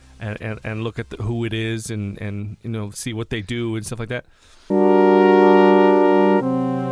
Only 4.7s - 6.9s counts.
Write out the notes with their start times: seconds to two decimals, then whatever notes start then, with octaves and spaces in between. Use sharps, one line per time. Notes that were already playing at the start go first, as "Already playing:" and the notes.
Already playing: G3 D4 F#4 A#4
6.40 C3 F#3 C4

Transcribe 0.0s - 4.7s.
and, and, and look at the, who it is and, and you know see what they do and stuff like that.